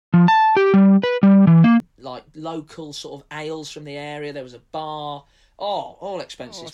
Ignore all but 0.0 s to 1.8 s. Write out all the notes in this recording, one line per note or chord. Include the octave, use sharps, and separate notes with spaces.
F3
A5
G4
G3
B4
G3
E3
A#3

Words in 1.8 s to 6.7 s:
like local sort of ales from the area. There was a bar. Oh, all Oh, expenses.